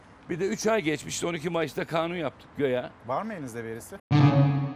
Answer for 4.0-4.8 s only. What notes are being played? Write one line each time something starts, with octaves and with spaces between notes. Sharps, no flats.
D3
C#3